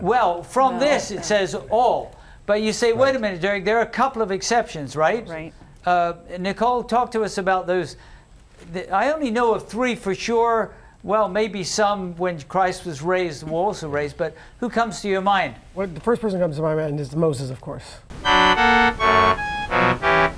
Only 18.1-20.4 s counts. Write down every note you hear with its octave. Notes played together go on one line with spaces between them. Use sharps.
F#3 D4 B5 G6
A#3 A4 F#5
F#2 A3 C#6
G#5
B2 F3 F#3
E3 C#4 G4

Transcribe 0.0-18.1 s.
Well, from this it says all. But you say, wait a minute, Derek, there are a couple of exceptions, right? Right. Uh, Nicole, talk to us about those. The- I only know of three for sure. Well, maybe some when Christ was raised were also raised, but who comes to your mind? What the first person that comes to my mind is Moses, of course.